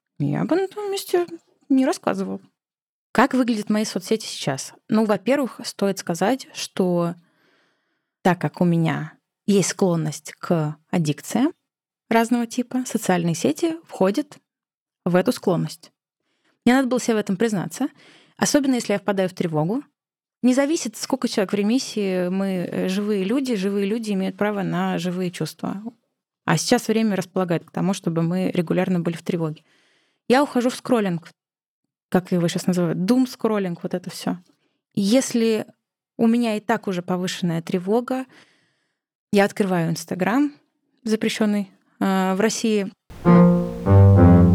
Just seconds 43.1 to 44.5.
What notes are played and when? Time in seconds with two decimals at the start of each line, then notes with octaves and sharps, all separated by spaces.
43.25 F3 A#3
43.86 G2
44.16 F2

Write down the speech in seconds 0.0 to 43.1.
Я бы на том месте не рассказывал. Как выглядят мои соцсети сейчас? Ну, во-первых, стоит сказать, что так как у меня есть склонность к аддикциям разного типа, социальные сети входят в эту склонность. Мне надо было себе в этом признаться, особенно если я впадаю в тревогу. Не зависит, сколько человек в ремиссии, мы э, живые люди, живые люди имеют право на живые чувства. А сейчас время располагает к тому, чтобы мы регулярно были в тревоге. Я ухожу в скроллинг, как его сейчас называют, дум скроллинг, вот это все. Если у меня и так уже повышенная тревога, я открываю Инстаграм, запрещенный в России,